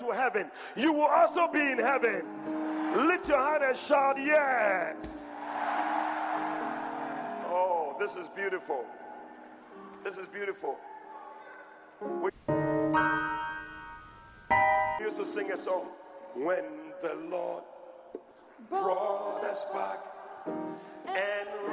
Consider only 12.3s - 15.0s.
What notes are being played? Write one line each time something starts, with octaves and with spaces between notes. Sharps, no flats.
D3 D#3 D4 D#4
A#5 C#6 D#6 E6 F#6 G6
D#5 G5 A#5 B5 B6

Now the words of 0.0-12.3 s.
to heaven, you will also be in heaven. Lift your hand and shout, Yes. Oh, this is beautiful. This is beautiful. We